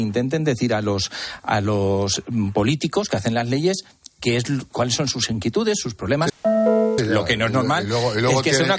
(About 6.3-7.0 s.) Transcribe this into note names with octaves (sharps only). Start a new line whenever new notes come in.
A3 E5
A4 B4